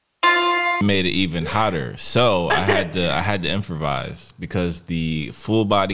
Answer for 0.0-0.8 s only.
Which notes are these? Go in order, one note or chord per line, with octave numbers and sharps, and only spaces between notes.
F4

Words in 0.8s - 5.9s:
made it even hotter. So I had to I had to improvise because the full body